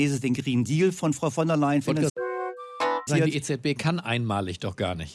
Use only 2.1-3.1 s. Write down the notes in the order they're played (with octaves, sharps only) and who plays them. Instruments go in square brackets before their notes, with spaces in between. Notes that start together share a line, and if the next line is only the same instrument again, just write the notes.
[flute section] F#4 C5 [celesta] B4 G6
[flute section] D6
[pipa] E3 B3 D4 [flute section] B4 [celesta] C6 E6 A#6